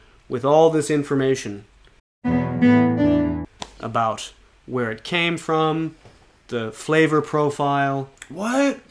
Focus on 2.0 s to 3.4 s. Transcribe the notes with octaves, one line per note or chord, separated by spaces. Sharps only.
E2 B2 F#3 B3
A2 E3 B3
E2 E3 D4